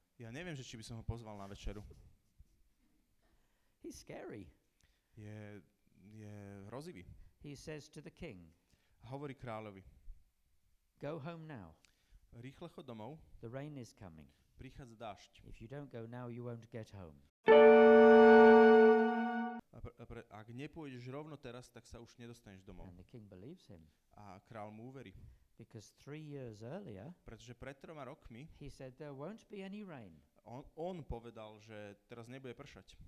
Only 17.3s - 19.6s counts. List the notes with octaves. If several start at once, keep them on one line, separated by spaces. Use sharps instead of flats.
A#3 A4 D5 F#5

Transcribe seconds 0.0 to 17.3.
Ja neviem, že či by som ho pozval na večeru. He's scary. Je, je hrozivý. He says to the king, A hovorí kráľovi, Go home now. rýchle chod domov, The rain is coming. prichádza dážď. If you don't go now, you won't get home.